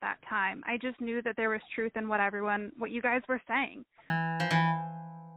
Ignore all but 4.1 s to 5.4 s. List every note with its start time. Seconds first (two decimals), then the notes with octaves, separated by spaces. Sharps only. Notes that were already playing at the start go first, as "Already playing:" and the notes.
Already playing: E3
4.40 F3
4.51 E3